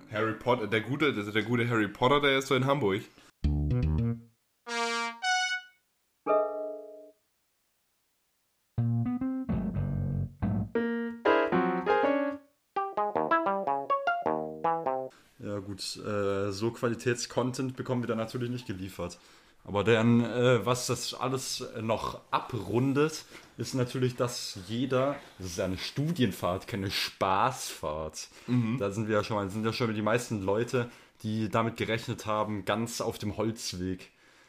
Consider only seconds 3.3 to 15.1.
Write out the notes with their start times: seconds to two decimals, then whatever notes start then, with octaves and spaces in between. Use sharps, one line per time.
3.44 D2
3.70 B2
3.83 D#2
3.98 A#2
4.69 A#3
5.24 F#5
6.26 D4 G#4 A4 B4 D#5 E5
8.78 A#2
9.06 B3
9.21 C4
9.49 G#1 F2 F#3 A3
9.74 F#1 G2
10.42 A#1 G#2 F#3 A3
10.75 A#3
11.25 D4 E4 G#4 A#4 C5 E5
11.52 F3 F#3 C4
11.86 G#4 A#4 C5 G#5
12.03 C#4 D4 C#5
12.76 G4
12.97 G#3
13.16 D#2
13.31 E4
13.46 G3
13.67 C#3
13.90 C#5
14.07 F5
14.26 D#2
14.64 E3
14.86 C3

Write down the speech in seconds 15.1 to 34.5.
Ja gut, äh, so Qualitätscontent bekommen wir dann natürlich nicht geliefert. Aber dann, äh, was das alles noch abrundet, ist natürlich, dass jeder, das ist ja eine Studienfahrt, keine Spaßfahrt. Da sind wir ja schon mal, sind ja schon die meisten Leute, die damit gerechnet haben, ganz auf dem Holzweg.